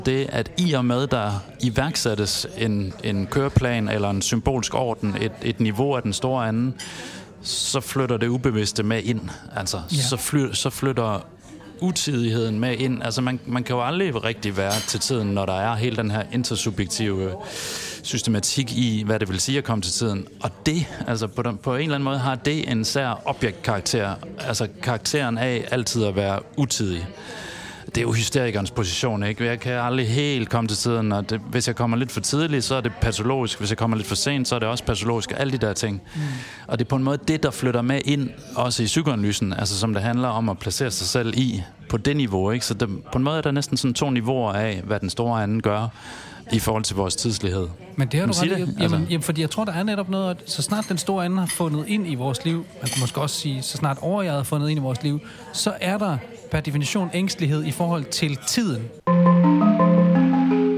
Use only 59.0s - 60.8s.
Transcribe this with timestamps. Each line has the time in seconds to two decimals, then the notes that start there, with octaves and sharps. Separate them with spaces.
59.07 F3
59.26 F3
59.44 D4
59.61 G#3
59.79 F3
59.98 F3
60.15 C4
60.33 C4
60.51 G#4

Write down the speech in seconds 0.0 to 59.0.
det, at i og med, der iværksættes en, en køreplan eller en symbolsk orden, et, et niveau af den store anden, så flytter det ubevidste med ind. Altså, ja. så, fly, så flytter utidigheden med ind. Altså, man, man kan jo aldrig rigtig være til tiden, når der er hele den her intersubjektive systematik i, hvad det vil sige at komme til tiden. Og det, altså på, den, på en eller anden måde, har det en sær objektkarakter. Altså karakteren af altid at være utidig. Det er jo hysterikernes position, ikke? Jeg kan aldrig helt komme til tiden, og det, hvis jeg kommer lidt for tidligt, så er det patologisk. Hvis jeg kommer lidt for sent, så er det også patologisk. Alle de der ting. Mm. Og det er på en måde det, der flytter med ind, også i psykoanalysen, altså som det handler om at placere sig selv i på det niveau, ikke? Så det, på en måde er der næsten sådan to niveauer af, hvad den store anden gør i forhold til vores tidslighed. Men det har du ret i. Jamen, Altså- jamen, fordi jeg tror, der er netop noget, at så snart den store anden har fundet ind i vores liv, man kunne måske også sige, så snart overjeget har fundet ind i vores liv, så er der per definition ængstelighed i forhold til tiden.